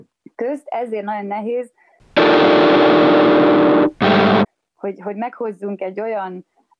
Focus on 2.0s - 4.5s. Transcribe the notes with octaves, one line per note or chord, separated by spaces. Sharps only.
D4 D#4 F4 G4 A4 A#4
G#2 G3 A3